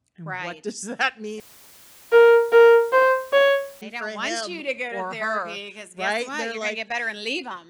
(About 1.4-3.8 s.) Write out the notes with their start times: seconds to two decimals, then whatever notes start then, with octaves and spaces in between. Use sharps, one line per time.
2.12 A#4
2.53 A#4
2.92 C5
3.33 C#5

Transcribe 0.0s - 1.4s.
And right. what does that mean?